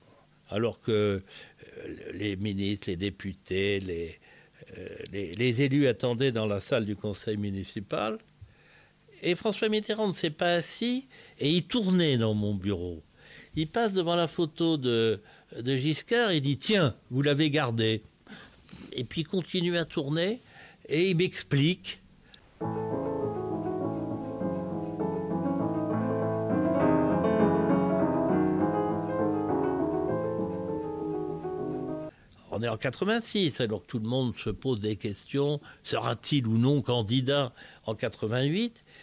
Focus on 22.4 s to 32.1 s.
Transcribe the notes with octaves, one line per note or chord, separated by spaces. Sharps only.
A2 E3 A4
A4
E2 C#3 E3 C5
A4
A2 E3 G#4
F#4
G#2 E3 E4
F#4
A2 E3 C#4
D#4
A2 E3 C#4
C4
A4
F#2 C#3 E3 C5
G#2 E3
F#2 C#3 E3 A4
A4
F#2 E3 C4
C#4
A2 E3 D#4
D#4
A2 E3 A3
C4
A3
A2 E3
F#2 D#3 C4
E4
C#4
E2 C3 D#3 D#4
F#2 E3 C4
A3
F#2 C#3 E3 G#3
A3
F#2 C#3 E3 C#4
E4
E2 C3 E3 D#4
E4
F#2 D#3 F#4
G#2 E3 C5
G#4
G#2 E3
C5
G#2 D#3 A4
G#4
E2 C#3 E3 F#4
F#4
E2 D#3 E4
F#4
A2 E3 C5
A4
F#2 E3 A4
C5
E2 D#3 A4
G#4
E2 D#3 G#4
F#4
E2 D#3 G#4
F#4
E2 C3 D#3 F#4
F#4
D#3 D#4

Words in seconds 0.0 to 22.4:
alors que euh, les ministres, les députés, les, euh, les, les, élus attendaient dans la salle du conseil municipal. Et François Mitterrand ne s'est pas assis et il tournait dans mon bureau. Il passe devant la photo de, de Giscard, il dit Tiens, vous l'avez gardé. Et puis il continue à tourner et il m'explique